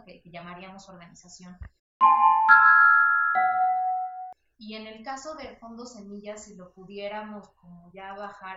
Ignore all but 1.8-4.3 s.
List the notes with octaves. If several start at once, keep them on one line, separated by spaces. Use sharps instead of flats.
G#5 A5 C6
E6 F6 G#6
F#5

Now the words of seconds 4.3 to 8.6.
Y en el caso del Fondo Semillas, si lo pudiéramos como ya bajar